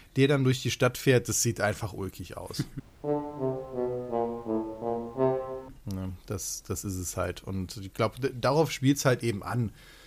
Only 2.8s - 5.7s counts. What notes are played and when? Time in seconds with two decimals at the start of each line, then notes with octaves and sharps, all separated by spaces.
3.04 D3
3.38 C3
3.74 B2
4.10 A#2
4.46 A2
4.82 A#2
5.17 C3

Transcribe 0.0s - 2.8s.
der dann durch die Stadt fährt, das sieht einfach ulkig aus.